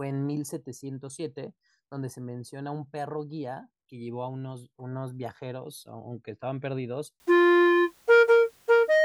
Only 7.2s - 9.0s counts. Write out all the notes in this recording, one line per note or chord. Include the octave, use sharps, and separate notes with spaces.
F4
A#4
A#4
A#4
D#5